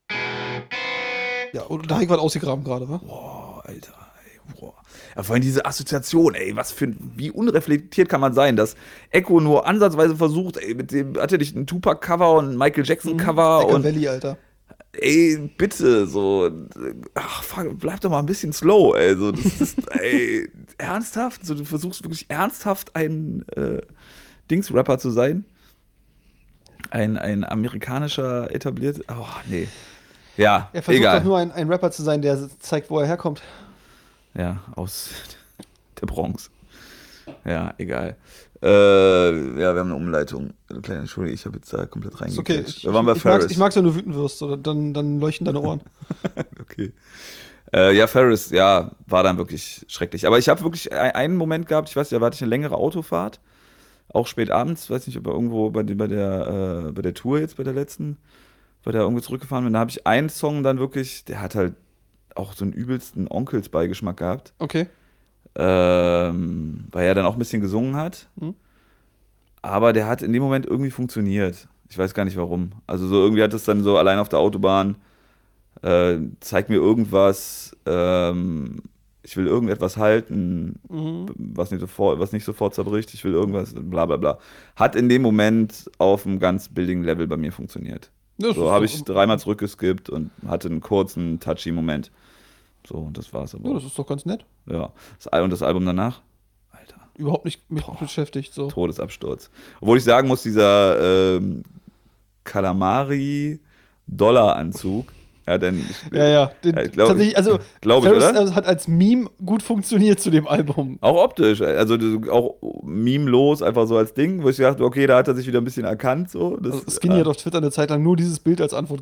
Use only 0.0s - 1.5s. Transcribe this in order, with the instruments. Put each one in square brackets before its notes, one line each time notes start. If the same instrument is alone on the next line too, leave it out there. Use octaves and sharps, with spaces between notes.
[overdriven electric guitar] B2 G#3
B3 C5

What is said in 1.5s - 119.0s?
Ja, und da ich was ausgegraben gerade, wa? Boah, Alter, ey, boah. Ja, vor allem diese Assoziation, ey, was für ein, wie unreflektiert kann man sein, dass Echo nur ansatzweise versucht, ey, mit dem, hatte nicht ein Tupac-Cover und ein Michael Jackson-Cover Echo und, Valley, Alter. ey, bitte, so, ach, fuck, bleib doch mal ein bisschen slow, ey, so, das ist, ey, ernsthaft, so, du versuchst wirklich ernsthaft ein, äh, Dings-Rapper zu sein? Ein, ein amerikanischer etabliert, oh, nee. Ja, Er versucht egal. doch nur ein, ein Rapper zu sein, der zeigt, wo er herkommt. Ja, aus der Bronx. Ja, egal. Äh, ja, wir haben eine Umleitung. Eine kleine Entschuldigung, ich habe jetzt da komplett Ist okay. Ich, Wir waren bei ich, mag's, Ferris. ich mag's, wenn du wütend wirst, oder dann, dann leuchten deine Ohren. Okay. Äh, ja, Ferris, ja, war dann wirklich schrecklich. Aber ich habe wirklich ein- einen Moment gehabt, ich weiß, da hatte ich eine längere Autofahrt, auch spät abends, weiß nicht, ob er irgendwo bei, bei, der, äh, bei der Tour jetzt, bei der letzten, bei der irgendwo zurückgefahren bin, da habe ich einen Song dann wirklich, der hat halt auch so einen übelsten Onkels-Beigeschmack gehabt, Okay. ähm, weil er dann auch ein bisschen gesungen hat. Mhm. Aber der hat in dem Moment irgendwie funktioniert. Ich weiß gar nicht warum. Also so irgendwie hat es dann so allein auf der Autobahn, äh, zeig mir irgendwas, ähm, ich will irgendetwas halten, Mhm. was nicht, sofort, was nicht sofort zerbricht, ich will irgendwas, bla bla bla. Hat in dem Moment auf einem ganz Building-Level bei mir funktioniert. Das So habe ich dreimal zurückgeskippt und hatte einen kurzen, touchy Moment. So, und das war's aber. Ja, das ist doch ganz nett. Ja. Das, und das Album danach? Alter, Überhaupt nicht mit beschäftigt. So. Todesabsturz. Obwohl ich sagen muss, dieser ähm, Calamari-Dollar-Anzug, ja, denn ich, Ja, ja. Den, Ja, glaub- tatsächlich, also, glaub ich, Ferris, oder? äh, hat als Meme gut funktioniert zu dem Album. auch optisch, also auch meme-los, einfach so als Ding, wo ich dachte, okay, da hat er sich wieder ein bisschen erkannt. So. Das, Also Skinny äh, hat auf Twitter eine Zeit lang nur dieses Bild als Antwort